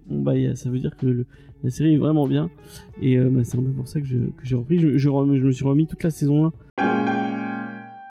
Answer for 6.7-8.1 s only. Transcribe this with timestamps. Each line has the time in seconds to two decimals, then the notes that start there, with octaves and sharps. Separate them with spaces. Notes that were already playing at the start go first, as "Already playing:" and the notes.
6.78 A#2 G#3 C#4 G5
7.07 G5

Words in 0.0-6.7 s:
bon bah ça veut dire que le- la série est vraiment bien et euh, bah, c'est un peu pour ça que je- que j'ai repris je, je, rem- je me suis remis toute la saison 1